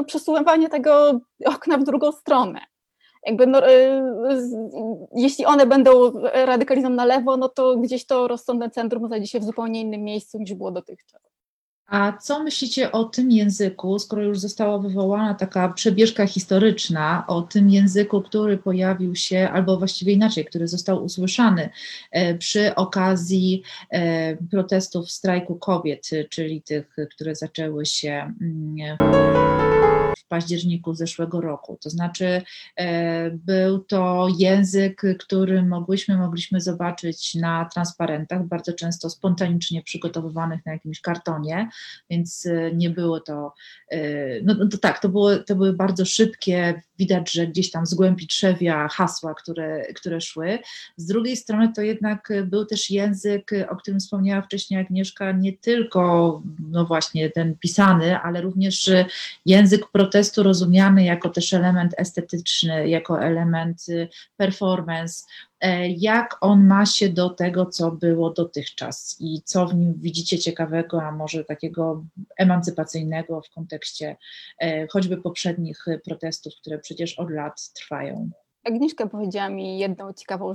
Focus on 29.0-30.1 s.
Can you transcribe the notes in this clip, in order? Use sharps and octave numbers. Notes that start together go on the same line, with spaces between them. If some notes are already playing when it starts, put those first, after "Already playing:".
Already playing: F#2 D#3 A3 C#4
C#5
B4
A4
A4
G#4